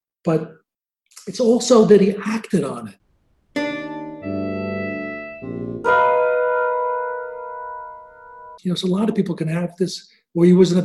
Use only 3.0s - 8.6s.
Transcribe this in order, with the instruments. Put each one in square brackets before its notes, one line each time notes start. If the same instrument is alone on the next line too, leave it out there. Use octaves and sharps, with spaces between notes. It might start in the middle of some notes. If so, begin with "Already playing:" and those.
[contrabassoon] D#2 [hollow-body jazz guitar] D4
[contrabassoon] D2 [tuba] G2 [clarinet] E5
[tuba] A#1 [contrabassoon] C3
[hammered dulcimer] A#4 B4 D#5 F5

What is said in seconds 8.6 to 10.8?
You know, so a lot of people can have this where he was in a